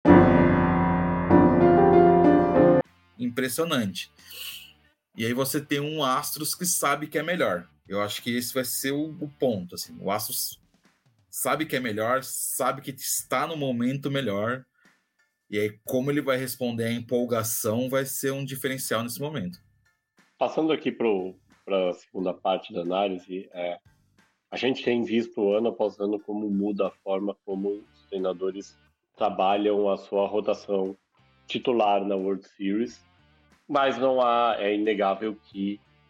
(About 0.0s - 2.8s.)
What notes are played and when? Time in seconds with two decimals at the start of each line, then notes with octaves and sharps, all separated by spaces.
0.05 G1 F2 F3 D4
1.30 G1 F2 F3 D4
1.61 F4
1.77 G4
1.93 F4
2.24 D4
2.54 D3 F3 C4